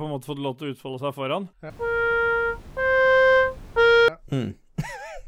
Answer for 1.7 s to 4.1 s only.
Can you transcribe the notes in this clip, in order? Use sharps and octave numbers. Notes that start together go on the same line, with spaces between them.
A#4
C5
A#4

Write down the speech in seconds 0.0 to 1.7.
på en måte fått lov til å utfolde seg foran.